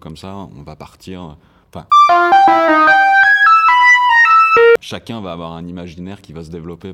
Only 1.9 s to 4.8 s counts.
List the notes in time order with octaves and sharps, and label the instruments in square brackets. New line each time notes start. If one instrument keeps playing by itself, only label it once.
[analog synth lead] D6
F4
G5
E4
D#4
G5
G#6
E6
B5
A#5
E6
A#4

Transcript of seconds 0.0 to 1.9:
comme ça, on va partir. Enfin,